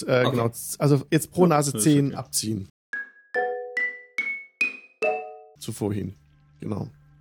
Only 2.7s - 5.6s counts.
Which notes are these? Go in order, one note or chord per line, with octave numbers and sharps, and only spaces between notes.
G#6
G#4 B4 F#5 A6
B6
C#7
D#7
A4 D#5 F#5 E7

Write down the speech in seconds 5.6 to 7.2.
zu vorhin. Genau.